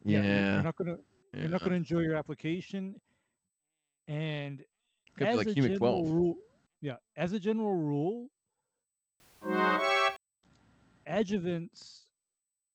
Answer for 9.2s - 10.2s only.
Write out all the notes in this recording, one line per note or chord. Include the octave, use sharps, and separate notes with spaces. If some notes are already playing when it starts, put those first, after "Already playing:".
F#3 G#3 D#4 F#4 C5
G4 C#5 E5 C#6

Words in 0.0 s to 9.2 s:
Yeah. You're not gonna Yeah. you're not gonna enjoy your application. And as like a general 12. rule, yeah, as a general rule,